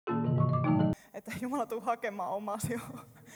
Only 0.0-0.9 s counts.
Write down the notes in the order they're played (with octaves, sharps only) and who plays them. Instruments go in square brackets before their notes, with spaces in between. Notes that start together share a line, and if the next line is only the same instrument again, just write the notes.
[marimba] A#2 D#3 A#3 C#4 F4 G#4
G2 C3 D#3 E3
G#2 E3 C#6
D#5 D6
A2 D#3 E3 F#3 A3 D#4
E3 F#3 G#4 D#5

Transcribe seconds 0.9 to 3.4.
että Jumala tuu hakemaan omasi